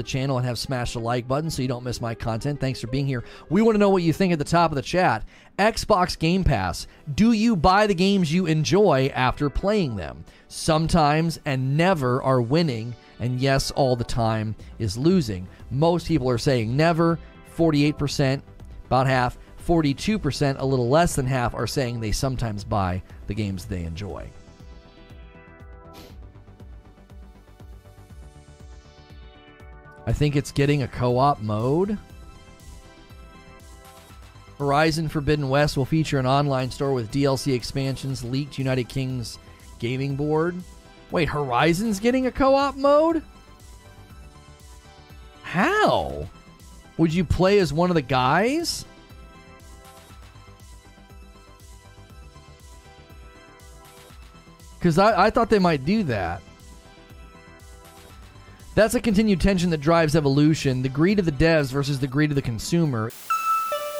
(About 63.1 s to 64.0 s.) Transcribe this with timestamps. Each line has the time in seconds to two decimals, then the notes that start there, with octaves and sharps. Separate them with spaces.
63.30 E6
63.72 D5